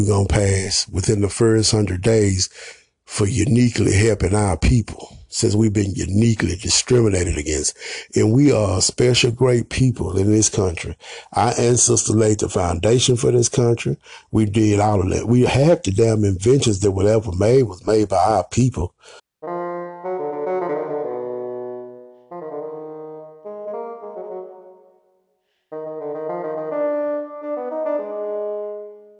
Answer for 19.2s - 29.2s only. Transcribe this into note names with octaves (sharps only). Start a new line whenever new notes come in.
D#3
F3
F#3
D3
D3
F#3
F3
D3
D#3
D3
B2
F3
D#3
D3
D#3
G#3
G#3
A#3
G#3
F#3
G#3
F#3
D#3
D#3
D3
D#3
F3
D#3
D#3
D4
D4
B3
D#4
D4
G#3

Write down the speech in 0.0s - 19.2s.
to pass within the first hundred days for uniquely helping our people since we've been uniquely discriminated against. And we are special great people in this country. Our ancestors laid the foundation for this country. We did all of that. We have the damn inventions that were ever made was made by our people.